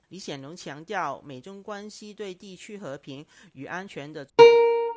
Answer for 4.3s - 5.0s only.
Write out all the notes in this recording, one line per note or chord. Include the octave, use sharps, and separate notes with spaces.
A#4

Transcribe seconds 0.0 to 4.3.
李显龙强调，美中关系对地区和平与安全的。